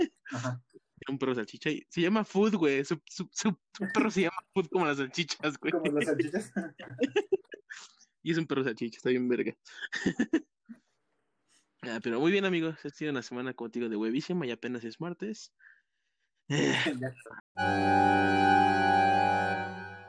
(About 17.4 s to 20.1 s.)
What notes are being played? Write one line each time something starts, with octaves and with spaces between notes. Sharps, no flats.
G2 F#3 G5 G#5 F#6